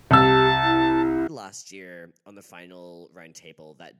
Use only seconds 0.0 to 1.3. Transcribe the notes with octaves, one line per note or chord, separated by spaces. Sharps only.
C2 G4 A5 E6
E4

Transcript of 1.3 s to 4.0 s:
last year on the final round table that